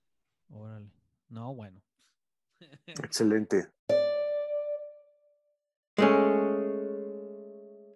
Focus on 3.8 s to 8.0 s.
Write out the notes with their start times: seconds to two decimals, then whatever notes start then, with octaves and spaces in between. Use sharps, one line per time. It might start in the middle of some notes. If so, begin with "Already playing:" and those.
3.89 D5
5.98 G#3 A3 C#4